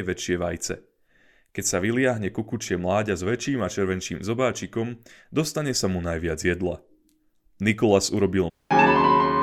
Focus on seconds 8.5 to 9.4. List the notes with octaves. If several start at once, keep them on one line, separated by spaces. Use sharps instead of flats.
D#2 C#3 F#3 G#5
A5
B5
C6
B5
C6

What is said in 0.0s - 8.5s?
jej väčšie vajce. Keď sa vyliahne kukučie mláďa s väčším a červenčím zobáčikom, dostane sa mu najviac jedla. Nikolas urobil